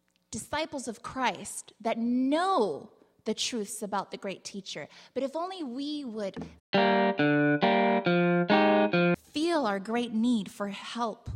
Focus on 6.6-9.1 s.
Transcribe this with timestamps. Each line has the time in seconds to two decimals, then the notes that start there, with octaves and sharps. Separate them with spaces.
6.74 G3 A#3
7.19 D3
7.63 G3 A#3
8.06 F3
8.50 G#3 D#4 G4
8.93 F3